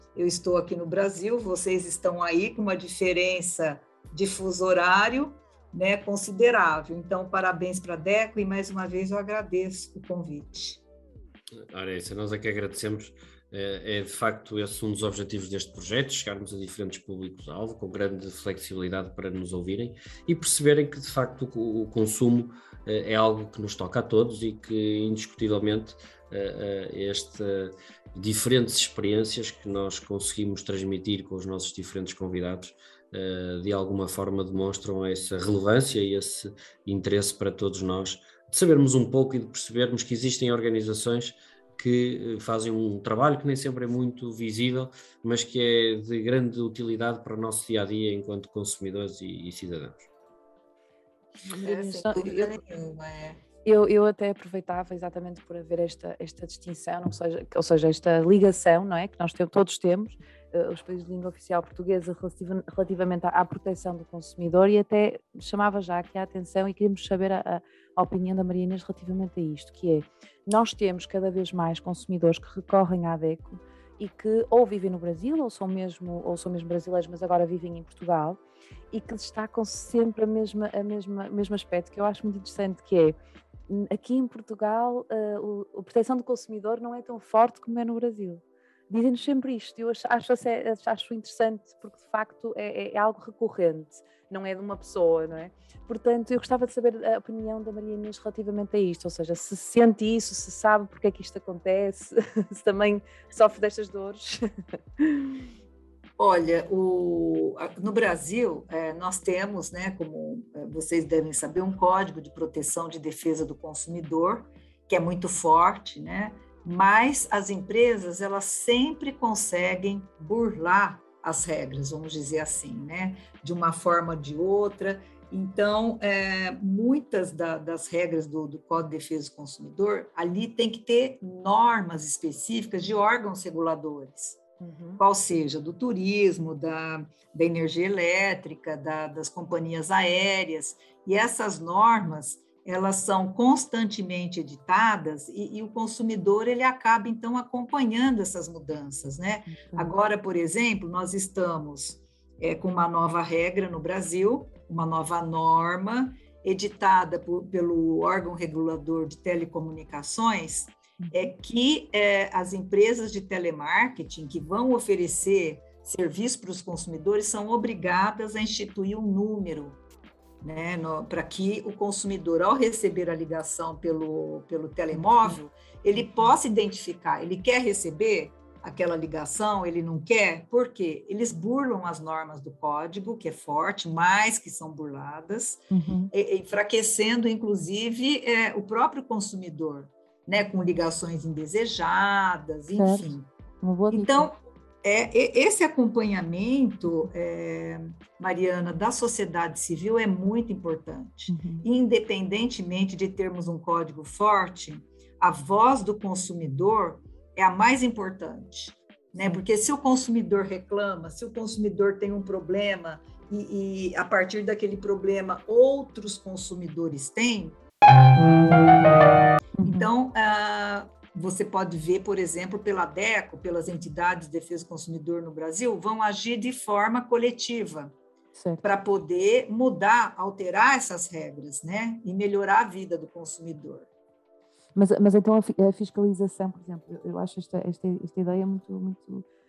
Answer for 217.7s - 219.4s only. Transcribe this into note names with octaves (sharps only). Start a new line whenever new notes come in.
G#5
C3 G5
E3
E3 F5
F#5
D#3 D#5
D5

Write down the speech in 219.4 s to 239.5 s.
uhum. então ah, você pode ver, por exemplo, pela DECO, pelas entidades de defesa do consumidor no Brasil, vão agir de forma coletiva para poder mudar, alterar essas regras, né? E melhorar a vida do consumidor. Mas, mas então a, fiscalização, por exemplo, eu acho esta, esta, esta ideia muito, muito,